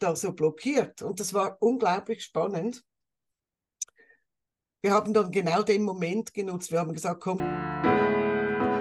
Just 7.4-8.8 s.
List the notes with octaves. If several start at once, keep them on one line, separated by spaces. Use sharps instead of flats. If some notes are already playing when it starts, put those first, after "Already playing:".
Already playing: D2 D3 F3
A2 G#3 B3 E4
A2 G#3 B3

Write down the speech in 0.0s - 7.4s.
da so blockiert. Und das war unglaublich spannend. Wir haben dann genau den Moment genutzt. Wir haben gesagt, komm,